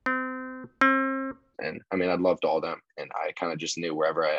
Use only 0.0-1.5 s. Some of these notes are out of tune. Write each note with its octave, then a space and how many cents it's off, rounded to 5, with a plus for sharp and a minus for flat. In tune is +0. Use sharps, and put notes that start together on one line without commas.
C4 -30
C4 +35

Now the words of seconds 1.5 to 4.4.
And I mean, I loved all them and I kind of just knew wherever I